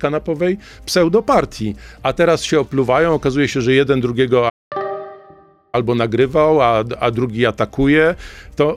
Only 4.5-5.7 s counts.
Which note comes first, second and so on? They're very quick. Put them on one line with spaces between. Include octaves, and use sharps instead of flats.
D5 G4 D#5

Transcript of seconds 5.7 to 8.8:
albo nagrywał, a, a drugi atakuje. To